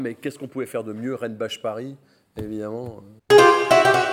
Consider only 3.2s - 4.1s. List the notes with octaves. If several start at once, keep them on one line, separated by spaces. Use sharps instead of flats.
G#4
F4 G4
E4 F#4
G4
F#4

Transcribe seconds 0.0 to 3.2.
Mais qu'est-ce qu'on pouvait faire de mieux Rennes bâche Paris Évidemment,